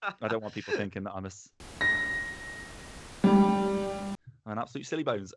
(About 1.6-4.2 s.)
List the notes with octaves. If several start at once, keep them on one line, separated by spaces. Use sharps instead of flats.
A#6
G3